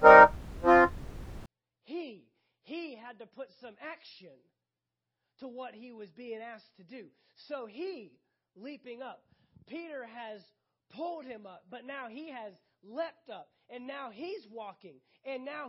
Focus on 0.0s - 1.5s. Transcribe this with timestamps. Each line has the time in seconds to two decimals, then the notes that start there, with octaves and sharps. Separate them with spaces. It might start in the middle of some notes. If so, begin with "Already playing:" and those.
0.02 G3 C4 D#4 A#4
0.62 F3 C4 F4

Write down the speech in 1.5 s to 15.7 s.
He, he had to put some action to what he was being asked to do. So he, leaping up, Peter has pulled him up, but now he has leapt up, and now he's walking, and now